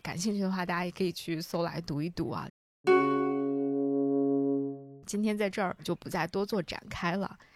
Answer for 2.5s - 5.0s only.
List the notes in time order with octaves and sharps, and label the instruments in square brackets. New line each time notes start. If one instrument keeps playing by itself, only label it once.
[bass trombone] C#3 [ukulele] F#4